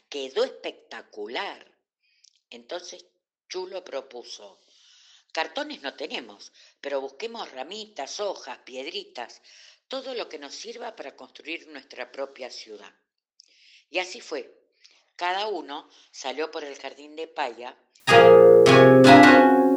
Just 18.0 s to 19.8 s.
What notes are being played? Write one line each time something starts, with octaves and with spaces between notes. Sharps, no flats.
A#2 F3 A#3 G#4 G#5 A#5
C3 C#5 G#5
D4 F4 E5 G#5 A#5 B5
C#4 F#4 C5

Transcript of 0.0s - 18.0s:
Quedó espectacular. Entonces Chulo propuso, Cartones no tenemos, pero busquemos ramitas, hojas, piedritas, todo lo que nos sirva para construir nuestra propia ciudad. Y así fue. Cada uno salió por el jardín de paya